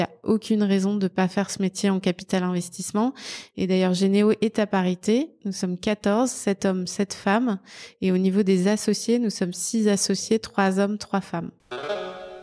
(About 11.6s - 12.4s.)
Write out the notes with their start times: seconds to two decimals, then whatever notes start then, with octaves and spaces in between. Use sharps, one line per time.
11.71 B2
11.77 C#3
11.83 D3
11.89 G#3
11.95 F#3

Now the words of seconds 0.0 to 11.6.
n'y a aucune raison de pas faire ce métier en capital investissement. Et d'ailleurs, Généo est à parité. Nous sommes 14, 7 hommes, 7 femmes. Et au niveau des associés, nous sommes 6 associés, 3 hommes, 3 femmes.